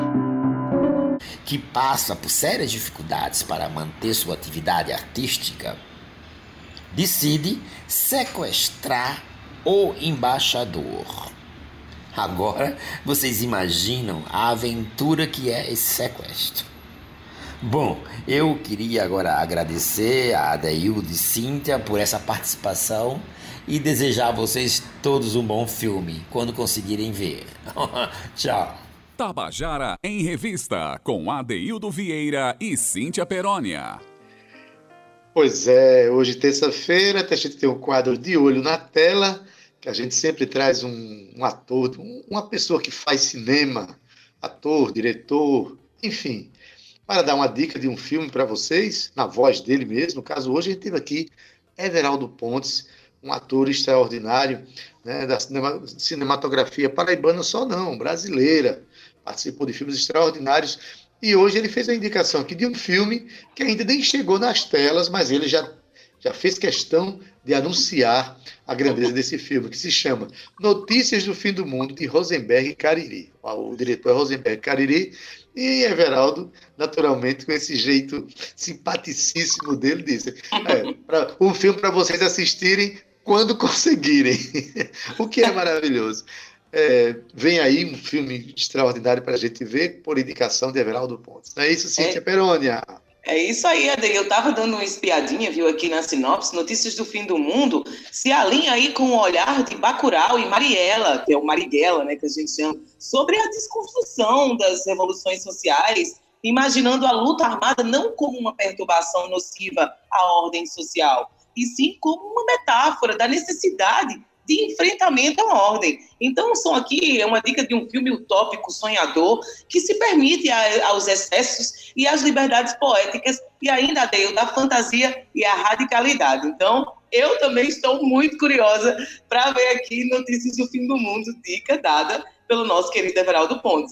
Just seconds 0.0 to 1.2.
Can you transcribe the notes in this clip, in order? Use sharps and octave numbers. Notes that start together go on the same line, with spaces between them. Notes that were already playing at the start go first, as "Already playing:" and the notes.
Already playing: C2 D4
C3
C2
F3 C#4
D4
C#4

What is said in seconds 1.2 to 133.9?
que passa por sérias dificuldades para manter sua atividade artística, decide sequestrar o embaixador. Agora vocês imaginam a aventura que é esse sequestro. Bom, eu queria agora agradecer a Adeildo e Cíntia por essa participação e desejar a vocês todos um bom filme quando conseguirem ver. Tchau. Tabajara em Revista, com Adeildo Vieira e Cíntia Perónia. Pois é, hoje terça-feira, a gente tem um quadro de olho na tela que a gente sempre traz um, um ator, um, uma pessoa que faz cinema, ator, diretor, enfim, para dar uma dica de um filme para vocês, na voz dele mesmo. No caso, hoje a gente teve aqui Everaldo Pontes, um ator extraordinário né, da cinema, cinematografia paraibana, só não, brasileira. Participou de filmes extraordinários. E hoje ele fez a indicação aqui de um filme que ainda nem chegou nas telas, mas ele já, já fez questão de anunciar a grandeza desse filme, que se chama Notícias do Fim do Mundo, de Rosenberg Cariri. O diretor é Rosenberg Cariri, e Everaldo, naturalmente, com esse jeito simpaticíssimo dele, disse: é, pra, um filme para vocês assistirem quando conseguirem, o que é maravilhoso. É, vem aí um filme extraordinário para a gente ver, por indicação de Everaldo Pontes. Não é isso, Cíntia é. Perônia? É isso aí, Ade. Eu estava dando uma espiadinha, viu, aqui na sinopse, Notícias do Fim do Mundo, se alinha aí com o olhar de Bacurau e Mariela, que é o Marighella, né, que a gente chama, sobre a desconstrução das revoluções sociais, imaginando a luta armada não como uma perturbação nociva à ordem social, e sim como uma metáfora da necessidade de enfrentamento à ordem. Então, o som aqui é uma dica de um filme utópico, sonhador, que se permite a, aos excessos e às liberdades poéticas e ainda adeio da fantasia e a radicalidade. Então, eu também estou muito curiosa para ver aqui Notícias do Fim do Mundo, dica dada pelo nosso querido Everaldo Pontes.